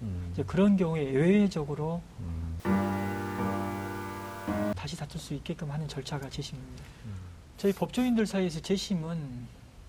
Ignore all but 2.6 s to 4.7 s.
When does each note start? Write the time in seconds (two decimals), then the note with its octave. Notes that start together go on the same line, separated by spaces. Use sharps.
2.65 G2 A#2
3.38 G2 A#2
4.48 G#2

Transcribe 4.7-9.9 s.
다시 다툴 수 있게끔 하는 절차가 재심입니다. 음. 저희 법조인들 사이에서 재심은